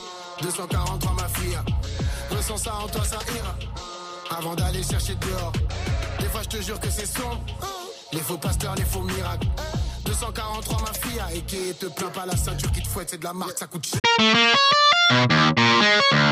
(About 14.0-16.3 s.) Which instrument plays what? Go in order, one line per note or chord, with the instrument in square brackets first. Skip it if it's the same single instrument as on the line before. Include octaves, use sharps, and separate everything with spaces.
[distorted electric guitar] A#4
A3
A#3
C#5
D5
F5
B2
D#2
A#2
G#3
C#5
D2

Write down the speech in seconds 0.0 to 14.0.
243 ma fille, ressens ça en toi, ça ira. Avant d'aller chercher dehors, des fois je te jure que c'est sombre. Les faux pasteurs, les faux miracles. 243 ma fille, et qui te plaint pas la ceinture qui te fouette, c'est de la marque, ça coûte cher.